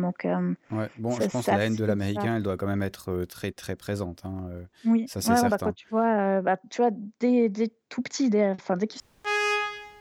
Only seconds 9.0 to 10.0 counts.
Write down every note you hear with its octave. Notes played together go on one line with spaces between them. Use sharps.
G#4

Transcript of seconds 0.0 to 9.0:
Donc, euh, ouais, bon, je pense que la haine de l'Américain, elle doit quand même être très, très présente. Hein, oui, ça c'est ouais, certain. Bah, quand tu vois, bah, tu vois dès, dès tout petits, dès, enfin, dès qu'ils